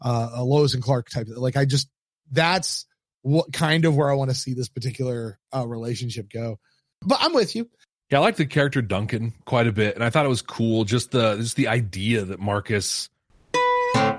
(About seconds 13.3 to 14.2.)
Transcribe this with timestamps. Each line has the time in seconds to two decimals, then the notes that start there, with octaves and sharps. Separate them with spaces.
13.54 B4
13.94 A2 D3 C4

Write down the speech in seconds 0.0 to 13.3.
uh a Lois and Clark type. Like I just that's what kind of where I want to see this particular uh relationship go. But I'm with you. Yeah, I like the character Duncan quite a bit, and I thought it was cool. Just the just the idea that Marcus